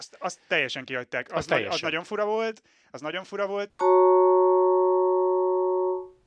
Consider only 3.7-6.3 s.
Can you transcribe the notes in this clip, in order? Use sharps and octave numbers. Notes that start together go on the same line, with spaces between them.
F#4 C#5 A5 A#5 C#6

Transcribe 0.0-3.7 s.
Azt, azt teljesen kihagyták. Az, az teljesen. nagyon fura volt, az nagyon fura volt.